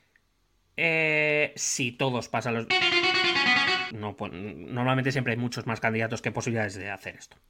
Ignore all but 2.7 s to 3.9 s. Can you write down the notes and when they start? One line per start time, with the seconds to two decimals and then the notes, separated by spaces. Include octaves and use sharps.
2.71 F#4
2.82 F4
2.92 F4
3.04 F#4
3.15 F#4
3.24 F4
3.36 C#4
3.46 B3
3.56 C#4
3.68 F#4